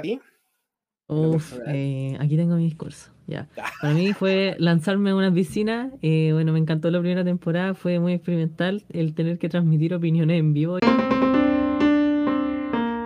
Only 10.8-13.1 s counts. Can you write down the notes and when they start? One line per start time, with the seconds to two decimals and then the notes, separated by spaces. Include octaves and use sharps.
10.82 A#3
10.87 C4
10.98 C4
11.11 C4
11.22 C4
11.34 D4
11.80 D4
12.27 C4
12.73 A#3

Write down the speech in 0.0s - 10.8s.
ti? Uf, eh, aquí tengo mi discurso. Ya. Para mí fue lanzarme a una piscina. eh, bueno, me encantó la primera temporada, fue muy experimental el tener que transmitir opiniones en vivo